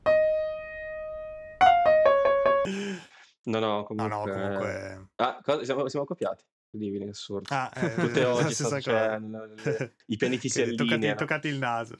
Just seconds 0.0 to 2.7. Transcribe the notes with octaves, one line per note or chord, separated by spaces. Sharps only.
D#5
F#5
F5
D#5
C#5
C#5
C#5